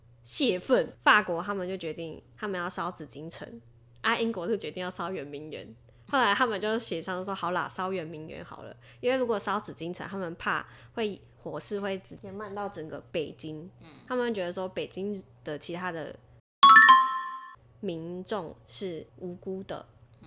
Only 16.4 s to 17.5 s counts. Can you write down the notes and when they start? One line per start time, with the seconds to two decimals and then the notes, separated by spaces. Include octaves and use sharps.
16.63 C#6
16.69 E6
16.76 A6
16.82 A#6
16.89 C6